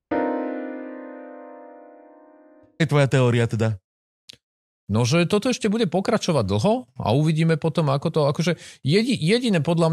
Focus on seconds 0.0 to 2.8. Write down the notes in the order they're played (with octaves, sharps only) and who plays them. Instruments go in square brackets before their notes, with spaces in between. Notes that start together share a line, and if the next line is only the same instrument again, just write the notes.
[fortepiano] C4 D4 D#4 F4 A#4 B4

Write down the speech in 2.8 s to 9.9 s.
je tvoja teória teda? No, že toto ešte bude pokračovať dlho a uvidíme potom, ako to, akože jedi, jediné podľa